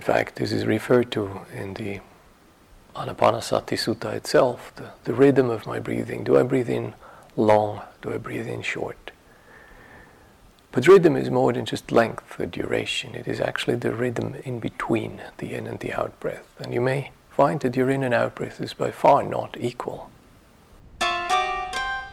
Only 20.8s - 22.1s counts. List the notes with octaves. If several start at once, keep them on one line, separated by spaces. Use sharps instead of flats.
F4 E5 F5 C#6
F#4 G4 D#5 D6
C5 G5